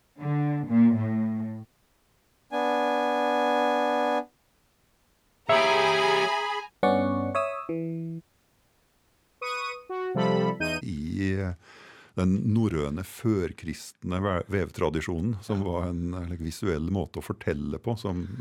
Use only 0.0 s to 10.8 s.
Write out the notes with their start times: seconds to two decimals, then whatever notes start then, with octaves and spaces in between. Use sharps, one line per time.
0.20 D3
0.68 A#2
0.97 A2
2.52 B3 D4 G#5
5.49 G4 G#4 C#5 E5 G#5 A#5 B5
6.83 G2 B3 C#4 D5 F#5 C#6
7.35 C#5 E5 D#6 E6
7.69 E3
9.41 B4 C#6 D#6 D#7
9.89 F#4
10.15 C3 F3 G3 A4 B5
10.59 E2 D#4 G6 D#7